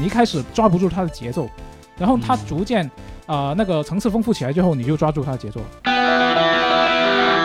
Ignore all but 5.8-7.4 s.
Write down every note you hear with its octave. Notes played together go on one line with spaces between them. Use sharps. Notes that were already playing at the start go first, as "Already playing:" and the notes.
B3 G5
F#5
E3 E5
E3 F#5
E3 E5
B3
F#5
E4 E5
B3 E5
G3
E3 F#5
E5